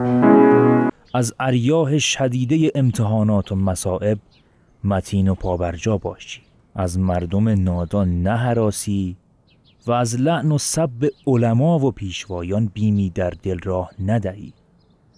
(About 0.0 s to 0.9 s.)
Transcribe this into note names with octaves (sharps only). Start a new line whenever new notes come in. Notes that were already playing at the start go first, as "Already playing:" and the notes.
Already playing: B2
G#3 C#4 E4
B2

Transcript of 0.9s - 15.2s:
از اریاه شدیده امتحانات و مصائب متین و پابرجا باشی. از مردم نادان نه و از لعن و سب علما و پیشوایان بیمی در دل راه ندهی.